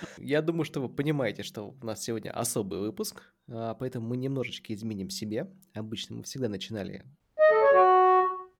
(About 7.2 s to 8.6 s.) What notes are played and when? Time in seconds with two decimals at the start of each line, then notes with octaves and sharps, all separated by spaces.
7.40 D#5
7.51 A4
7.62 C#5
7.74 F#4